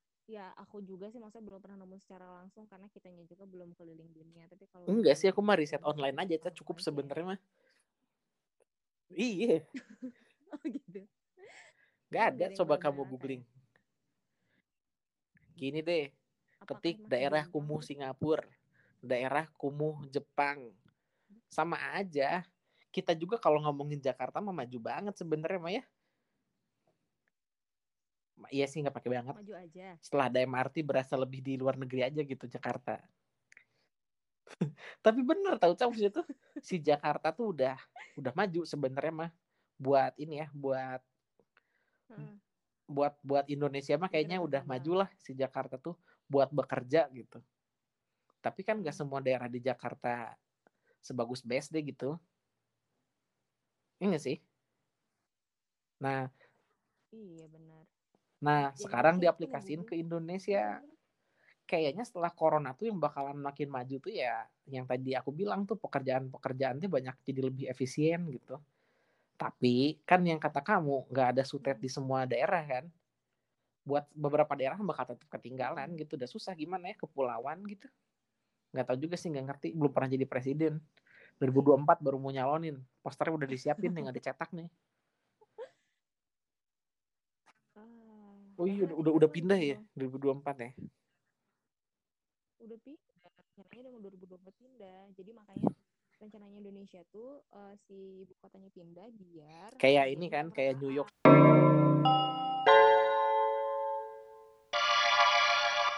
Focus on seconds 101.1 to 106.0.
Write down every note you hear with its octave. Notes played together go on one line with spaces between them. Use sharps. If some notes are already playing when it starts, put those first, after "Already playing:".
D3 F3 C#4 D#4 F#4 D5
G5
A4 C#5 A5 C6
D5 F5 G#5 B5 C#6 D6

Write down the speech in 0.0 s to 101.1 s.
Ya aku juga sih maksudnya belum pernah nemu secara langsung karena kitanya juga belum keliling dunia. Tapi kalau enggak sih aku mah riset online aja cak. Cukup sebenarnya mah. Iya. Oh gitu. Nggak ada coba kamu googling. Gini deh ketik daerah kumuh Singapura, daerah kumuh Jepang. Sama aja. Kita juga kalau ngomongin Jakarta mah maju banget sebenarnya mah ya. Iya sih nggak pakai banget. Maju aja. Setelah ada MRT berasa lebih di luar negeri aja gitu Jakarta. Tapi bener tahu cang itu si Jakarta tuh udah udah maju sebenarnya mah buat ini ya buat hmm. buat buat Indonesia mah kayaknya udah maju lah si Jakarta tuh buat bekerja gitu. Tapi kan gak semua daerah di Jakarta sebagus BSD gitu. Ini sih. Nah, iya benar. Nah, Jadi sekarang diaplikasiin ke Indonesia. Kayaknya setelah corona tuh yang bakalan makin maju tuh ya yang tadi aku bilang tuh pekerjaan-pekerjaan tuh banyak jadi lebih efisien gitu. Tapi kan yang kata kamu nggak ada sutet di semua daerah kan buat beberapa daerah bakal tetap ketinggalan gitu udah susah gimana ya kepulauan gitu nggak tahu juga sih nggak ngerti belum pernah jadi presiden 2024 baru mau nyalonin posternya udah disiapin nih nggak dicetak nih uh, Oh iya udah udah, udah pindah ya 2024 ya. Udah pindah, rencananya udah mau 2024 pindah. Jadi makanya rencananya Indonesia tuh uh, si ibu kotanya pindah biar kayak ini kan kayak New York